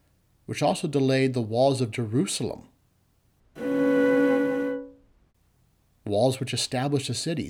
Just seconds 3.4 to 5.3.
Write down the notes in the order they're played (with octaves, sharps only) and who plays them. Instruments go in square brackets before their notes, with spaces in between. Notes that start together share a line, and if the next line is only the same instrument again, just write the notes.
[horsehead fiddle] C#4 B4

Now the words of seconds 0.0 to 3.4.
which also delayed the walls of Jerusalem.